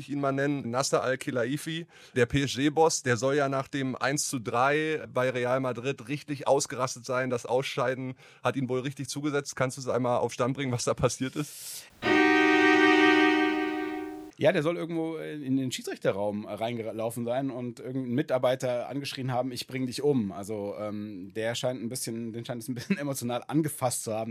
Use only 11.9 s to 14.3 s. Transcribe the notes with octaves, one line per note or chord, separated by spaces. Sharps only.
D#4 F#4 G4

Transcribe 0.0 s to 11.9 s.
ich ihn mal nennen, Nasser Al-Khelaifi, der PSG-Boss, der soll ja nach dem 1 zu 3 bei Real Madrid richtig ausgerastet sein, das Ausscheiden hat ihn wohl richtig zugesetzt. Kannst du es einmal auf Stand bringen, was da passiert ist?